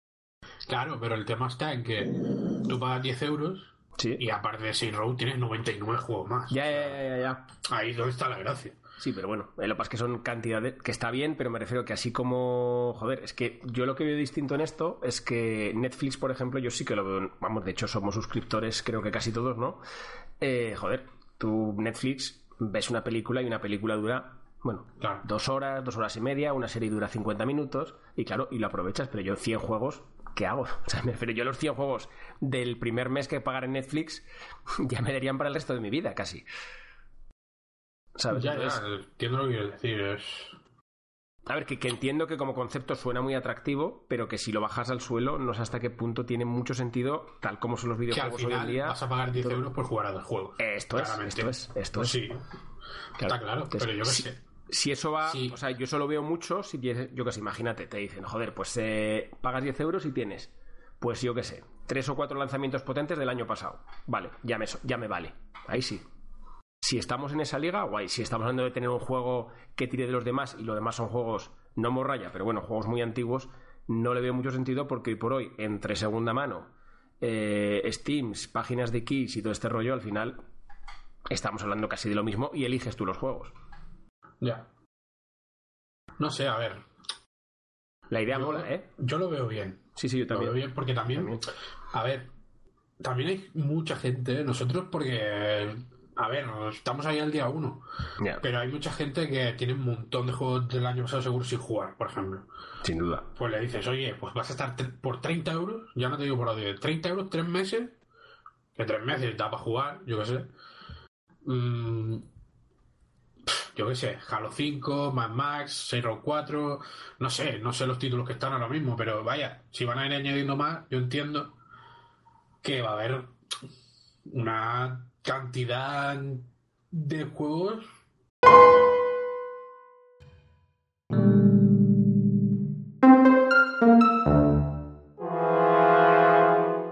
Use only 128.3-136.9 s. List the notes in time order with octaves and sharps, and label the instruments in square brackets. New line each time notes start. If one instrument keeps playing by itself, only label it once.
[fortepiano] B4 C6
[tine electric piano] A#2 D3 G3 G#3
[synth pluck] C4
C5
F6
A#3
E6
D2
[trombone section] E3 F3 F4 F#4 G#4 B4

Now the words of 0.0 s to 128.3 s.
Claro, pero el tema está en que tú pagas 10 euros Sí. y aparte de Saints Row tienes 99 juegos más. Ya, ya, ya, ya, ya. Ahí es donde está la gracia. Sí, pero bueno, eh, lo que pasa es que son cantidades que está bien, pero me refiero que así como, joder, es que yo lo que veo distinto en esto es que Netflix, por ejemplo, yo sí que lo veo, vamos, de hecho somos suscriptores, creo que casi todos, ¿no? Eh, joder, tú Netflix ves una película y una película dura, bueno, Claro. dos horas, dos horas y media, una serie dura 50 minutos y claro, y lo aprovechas, pero yo 100 juegos, ¿qué hago? O sea, me refiero, yo los 100 juegos del primer mes que pagar en Netflix ya me darían para el resto de mi vida, casi. ¿Sabes? Ya, Entonces, ya, entiendo lo que quieres decir. Es... a ver, que, que entiendo que como concepto suena muy atractivo, pero que si lo bajas al suelo, no sé hasta qué punto tiene mucho sentido, tal como son los Que al videojuegos hoy en día. vas a pagar 10 todo- euros por jugar a dos juegos. Esto es, esto es, esto Pues es. Sí, está claro, pero yo qué si, sé. Si eso va, Sí. o sea, yo solo veo mucho, si tienes, yo que sé, imagínate, te dicen, joder, pues eh, pagas 10 euros y tienes, pues yo que sé, tres o cuatro lanzamientos potentes del año pasado. Vale, ya me, ya me vale. Ahí sí. Si estamos en esa liga, guay. Si estamos hablando de tener un juego que tire de los demás y los demás son juegos, no morralla, pero bueno, juegos muy antiguos, no le veo mucho sentido porque hoy por hoy, entre segunda mano, eh, Steams, páginas de keys y todo este rollo, al final estamos hablando casi de lo mismo y eliges tú los juegos. Ya. No sé, a ver. La idea Yo, mola, ¿eh? yo lo veo bien. Sí, sí, yo Lo también. veo bien porque también, También. a ver, también hay mucha gente, nosotros porque, a ver, estamos ahí al día uno, Ya, pero hay mucha gente que tiene un montón de juegos del año pasado seguro sin jugar, por ejemplo. sin duda. Pues le dices, oye, pues vas a estar por 30 euros, ya no te digo por audio, 30 euros, tres meses, que tres meses da para jugar, yo qué sé. Mm, yo qué sé, Halo 5, Mad Max, Row 4, no sé, no sé los títulos que están ahora mismo, pero vaya, si van a ir añadiendo más, yo entiendo que va a haber una cantidad de juegos